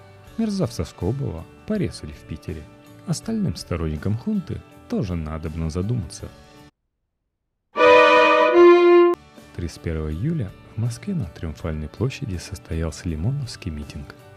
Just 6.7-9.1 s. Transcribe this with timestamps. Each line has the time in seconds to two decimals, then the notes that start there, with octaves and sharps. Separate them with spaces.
7.78 D#4 B4 D5 D#5
8.51 F4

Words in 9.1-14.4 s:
31 июля в Москве на Триумфальной площади состоялся Лимоновский митинг.